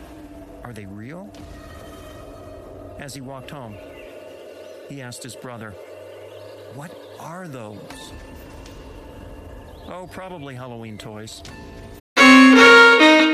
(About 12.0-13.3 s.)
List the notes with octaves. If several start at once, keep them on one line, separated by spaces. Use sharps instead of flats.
C4 C#5
A#4 C#5
D#4